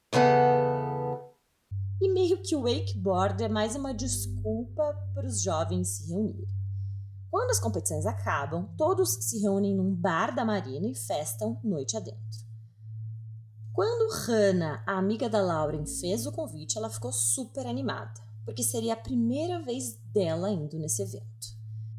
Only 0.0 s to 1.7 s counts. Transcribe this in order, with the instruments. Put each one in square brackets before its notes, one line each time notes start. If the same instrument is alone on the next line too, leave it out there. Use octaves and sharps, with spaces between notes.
[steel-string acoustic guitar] E2 C#3 B3 A4 F#5